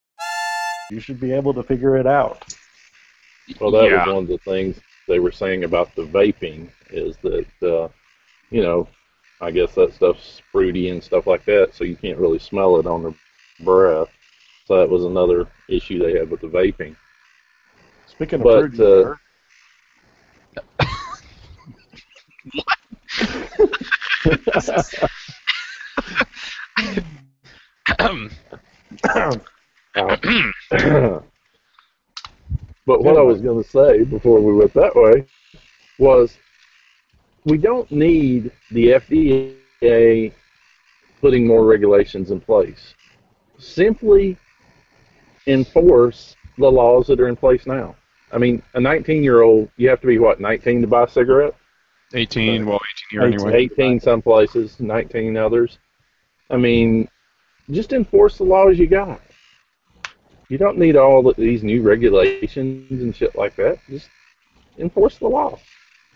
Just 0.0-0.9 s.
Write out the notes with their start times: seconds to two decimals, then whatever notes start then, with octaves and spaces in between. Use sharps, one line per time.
0.20 F5 A5